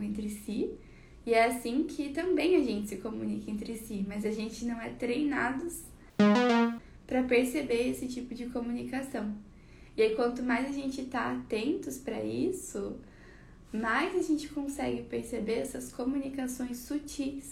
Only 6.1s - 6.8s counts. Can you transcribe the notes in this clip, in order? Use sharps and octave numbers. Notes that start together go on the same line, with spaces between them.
G#3
B3
A#3